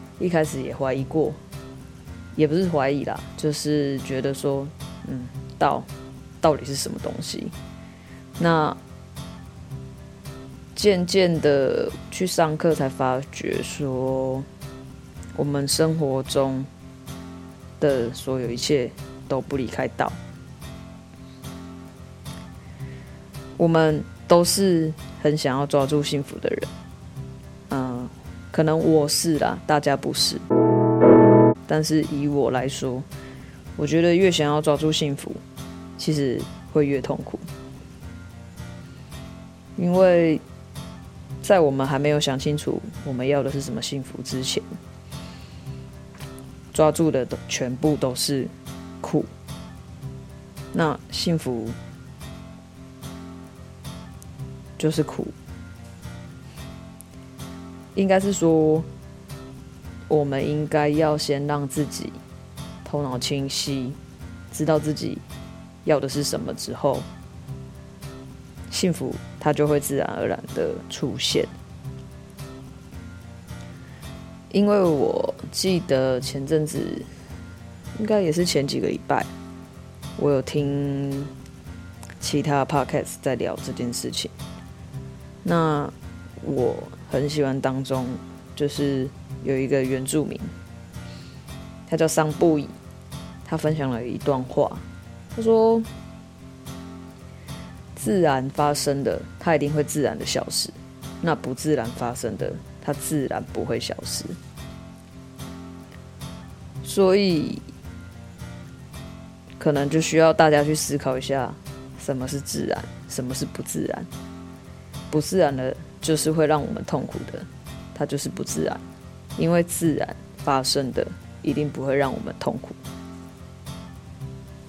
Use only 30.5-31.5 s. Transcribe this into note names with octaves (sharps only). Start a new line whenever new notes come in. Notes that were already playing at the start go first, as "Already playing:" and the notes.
Already playing: B2 G#3 B3 E4 A4
B2 G#3 B3 E4 A4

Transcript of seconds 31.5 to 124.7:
但是以我来说，我觉得越想要抓住幸福，其实会越痛苦。因为在我们还没有想清楚我们要的是什么幸福之前，抓住的都全部都是苦。那幸福就是苦，应该是说。我们应该要先让自己头脑清晰，知道自己要的是什么之后，幸福它就会自然而然的出现。因为我记得前阵子，应该也是前几个礼拜，我有听 其他 podcast 在聊这件事情。那我很喜欢当中就是。有一个原住民，他叫桑布伊，他分享了一段话，他说：“自然发生的，它一定会自然的消失；那不自然发生的，它自然不会消失。”所以，可能就需要大家去思考一下，什么是自然，什么是不自然。不自然的，就是会让我们痛苦的，它就是不自然。因为自然发生的一定不会让我们痛苦。